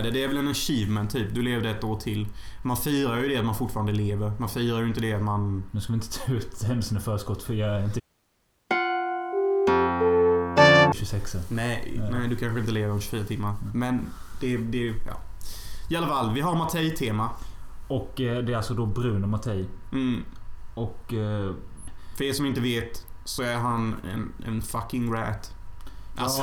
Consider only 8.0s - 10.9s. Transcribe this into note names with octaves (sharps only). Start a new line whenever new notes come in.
F4 F#5
G4
F2
A4
D3 F3 C#4 D5 A5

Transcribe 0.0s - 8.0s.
det. Det är väl en achievement typ. Du levde ett år till. Man firar ju det att man fortfarande lever. Man firar ju inte det att man... nu ska vi inte ta ut händelsen i förskott för jag är inte